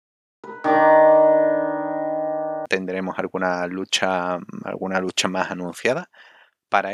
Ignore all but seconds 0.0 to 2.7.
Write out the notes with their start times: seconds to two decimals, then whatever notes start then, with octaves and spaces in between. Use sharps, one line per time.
0.44 B4
0.64 D#3 D4 D6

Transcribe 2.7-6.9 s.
tendremos alguna lucha, alguna lucha más anunciada para